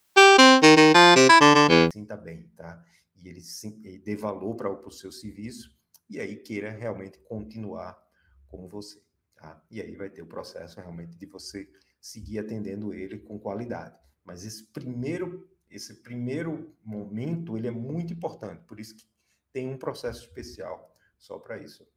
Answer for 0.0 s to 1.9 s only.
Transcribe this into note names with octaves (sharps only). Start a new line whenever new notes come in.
G4
C4
D#3
D#3
F3
C3
E4
D3
D3
E2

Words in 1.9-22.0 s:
sinta bem, tá? E ele, se, ele dê valor para o seu serviço e aí queira realmente continuar com você, tá? E aí vai ter o processo realmente de você seguir atendendo ele com qualidade. Mas esse primeiro esse primeiro momento ele é muito importante, por isso que tem um processo especial só para isso.